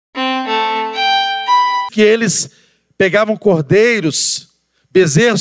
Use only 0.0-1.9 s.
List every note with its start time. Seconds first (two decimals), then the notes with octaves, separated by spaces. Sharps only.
0.15 C4
0.47 A3
0.94 G5
1.47 B5